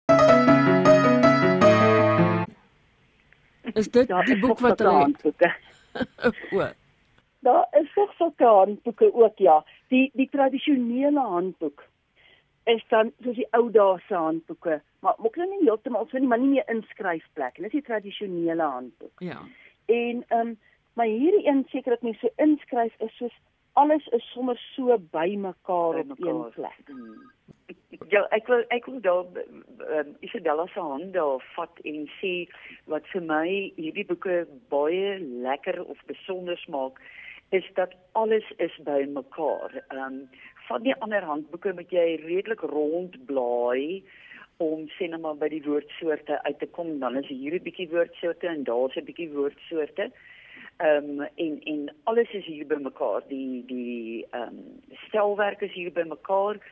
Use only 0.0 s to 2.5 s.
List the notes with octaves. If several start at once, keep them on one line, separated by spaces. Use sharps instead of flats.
C#3 E5
D#5
B3 E5
C#3 E5
F#3
C#3 D#5
B3
C#3 E5
F#3
A2 D#5
A3
A2
F3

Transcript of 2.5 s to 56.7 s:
nie? Is dit Daar die is boek wat hulle handboeke. o, Daar is nog sulke handboeke ook ja. Die die tradisionele handboek is dan soos die ou dae se handboeke, maar mok nou nie heeltemal so nie, maar nie meer inskryfplek. Dit is die tradisionele handboek. ja. En ehm um, maar hierdie een seker dat mense so inskryf is soos alles is sommer so bymekaar op Bymekaar. een plek. Hmm. Ja, ek wil ek wil daar um, Isabella se hand daar vat en sê wat vir my hierdie boeke baie lekker of besonder maak is dat alles is bymekaar. Ehm um, van die ander handboeke moet jy redelik rondblaai om sê net maar by die woordsoorte uit te kom. Dan is hier 'n bietjie woordsoorte en daar's 'n bietjie woordsoorte. Ehm um, en en alles is hier bymekaar. Die die ehm um, stelwerk is hier bymekaar.